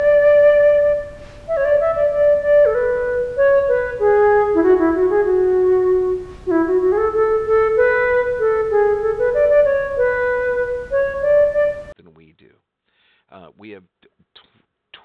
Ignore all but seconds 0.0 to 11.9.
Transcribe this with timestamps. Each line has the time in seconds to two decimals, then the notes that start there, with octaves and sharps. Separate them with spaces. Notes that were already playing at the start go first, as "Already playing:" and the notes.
Already playing: D5
1.48 E5
1.57 C#5
1.65 D5
1.80 E5
1.95 D5
2.12 D5
2.42 D5
2.66 A4
2.75 B4
3.37 C#5
3.68 B4
3.99 G#4
4.54 E4
4.63 F#4
4.79 E4
4.95 F#4
5.10 G#4
5.25 F#4
6.47 F#4
6.51 E4
6.66 F#4
6.82 F#4
6.92 G#4
6.98 A4
7.14 A4
7.46 A4
7.77 B4
8.39 A4
8.71 G#4
9.02 A4
9.19 B4
9.34 D5
9.49 D5
9.65 C#5
9.97 B4
10.91 C#5
11.22 D5
11.53 D5